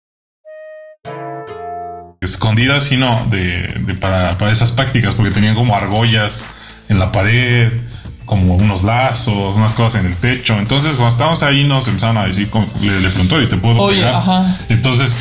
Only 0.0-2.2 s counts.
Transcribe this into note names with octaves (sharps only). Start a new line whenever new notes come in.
D#5
C#3 E3 D#4 A4
F2 F4 G#4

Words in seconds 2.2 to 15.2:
escondidas y no, de, de para, para esas prácticas, porque tenían como argollas en la pared, como unos lazos, unas cosas en el techo. Entonces, cuando estábamos ahí, nos empezaron a decir, como- le, le preguntó, ¿y te puedo Oye, pegar? ajá. Entonces,